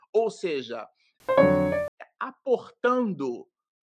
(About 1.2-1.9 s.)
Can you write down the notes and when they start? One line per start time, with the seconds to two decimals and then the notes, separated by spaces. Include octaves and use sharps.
1.29 C5
1.37 F2 D3 F#3 C#5
1.72 D5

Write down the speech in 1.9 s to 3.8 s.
aportando